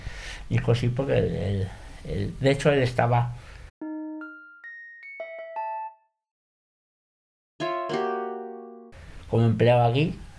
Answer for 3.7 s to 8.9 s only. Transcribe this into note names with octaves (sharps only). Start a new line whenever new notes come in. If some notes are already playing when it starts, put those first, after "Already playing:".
D#4
F6
A#6
C#7
E5
E5
A5
F4 C#5 E5
A#3 F#4 G4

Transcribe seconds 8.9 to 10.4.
como empleado aquí